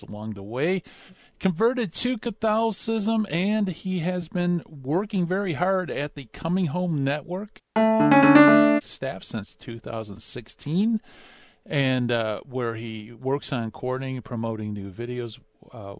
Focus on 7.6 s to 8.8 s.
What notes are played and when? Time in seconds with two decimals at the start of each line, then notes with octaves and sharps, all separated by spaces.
7.76 A3
8.00 D3
8.11 C#4
8.23 D3 C#4
8.35 D4
8.47 A3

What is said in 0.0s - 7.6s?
along the way, converted to Catholicism, and he has been working very hard at the Coming Home Network